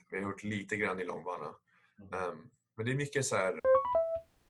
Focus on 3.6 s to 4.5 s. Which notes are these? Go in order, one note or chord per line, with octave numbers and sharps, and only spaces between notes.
C5
C#6
B5
E5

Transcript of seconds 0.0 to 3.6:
Vi har gjort lite grann i långbana. Mm. Um, men det är mycket så